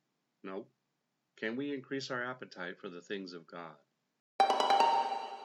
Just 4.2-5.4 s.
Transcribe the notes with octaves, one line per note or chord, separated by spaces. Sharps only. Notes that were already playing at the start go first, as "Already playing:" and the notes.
G5
B5
B5
G5
A#5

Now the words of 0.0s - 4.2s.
No. Can we increase our appetite for the things of God?